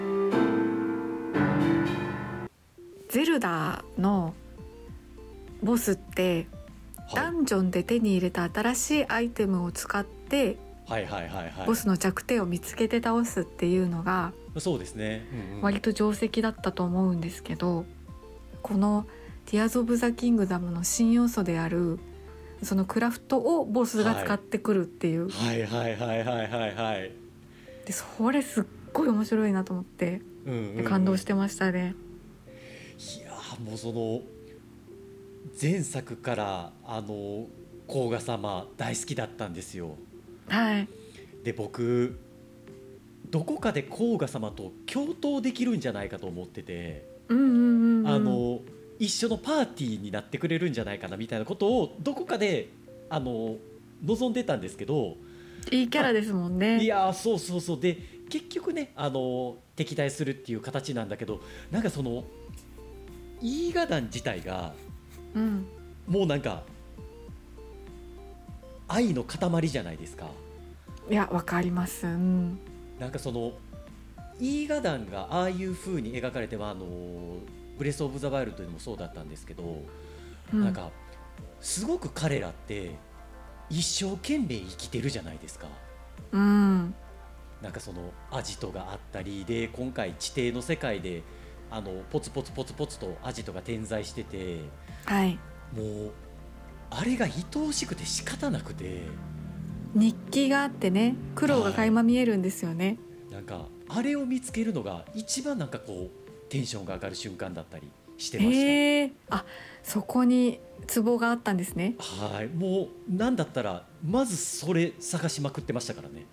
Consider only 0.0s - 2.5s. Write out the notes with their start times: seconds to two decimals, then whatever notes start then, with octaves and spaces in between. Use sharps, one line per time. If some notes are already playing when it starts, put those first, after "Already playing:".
Already playing: A1 G3 G4
0.31 C2 A#2 A3 C4 E4
1.33 E1 D2 D3 G3 D4
1.59 E4
1.85 F4